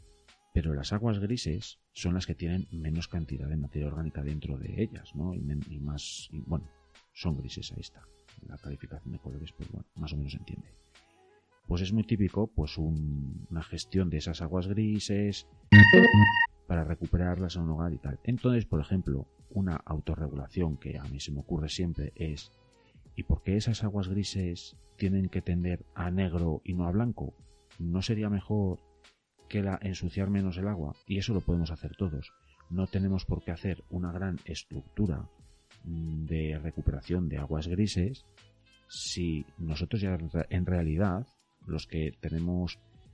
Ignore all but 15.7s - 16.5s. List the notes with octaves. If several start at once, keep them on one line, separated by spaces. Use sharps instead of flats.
G#2 A#5
F#3 A#3
G#2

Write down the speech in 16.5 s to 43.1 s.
para recuperarlas en un hogar y tal. Entonces, por ejemplo, una autorregulación que a mí se me ocurre siempre es ¿y por qué esas aguas grises tienen que tender a negro y no a blanco? ¿No sería mejor que la ensuciar menos el agua? Y eso lo podemos hacer todos. No tenemos por qué hacer una gran estructura mm, de recuperación de aguas grises si nosotros ya en realidad los que tenemos